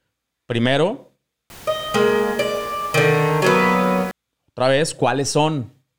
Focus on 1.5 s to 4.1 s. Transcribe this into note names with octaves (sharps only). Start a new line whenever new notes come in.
D#5
G#3 A#3
D5
D3 D#3
F#3 A#3 B3